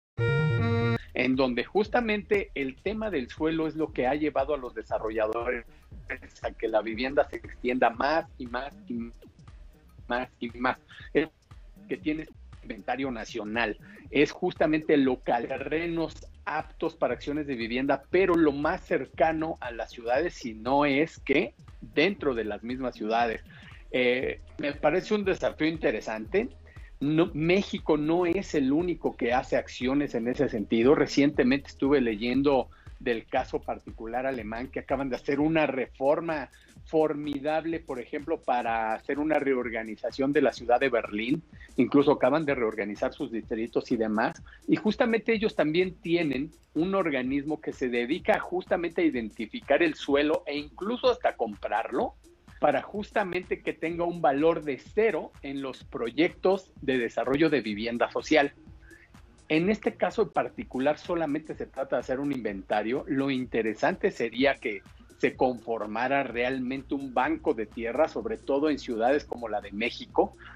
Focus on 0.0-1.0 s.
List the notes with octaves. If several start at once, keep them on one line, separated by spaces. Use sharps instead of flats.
A#2 A#4
C#3
D#3
A#2
G#2 A#3
A#2